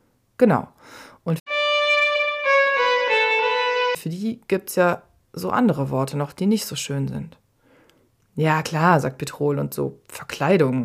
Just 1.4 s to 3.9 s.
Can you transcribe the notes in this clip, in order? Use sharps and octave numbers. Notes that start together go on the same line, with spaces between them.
D5
C#5
B4
A4
B4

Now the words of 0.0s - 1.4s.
Genau. Und